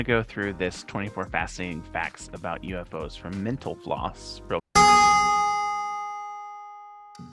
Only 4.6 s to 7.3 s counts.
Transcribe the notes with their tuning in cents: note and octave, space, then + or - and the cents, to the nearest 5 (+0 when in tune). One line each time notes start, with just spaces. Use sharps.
G#4 -10